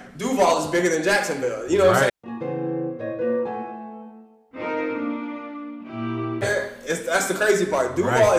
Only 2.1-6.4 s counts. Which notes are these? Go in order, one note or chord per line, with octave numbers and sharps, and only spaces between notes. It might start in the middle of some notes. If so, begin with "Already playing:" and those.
A#3 F#4 G#5
C#3 E3 B3 C4 C5
C5 C#5 D#5
A#3 F4 B4
A3 A4 F#5 G#5
C4 D#4 F4 A4 A#4 C5
A#3 D4
A#2 E4 G4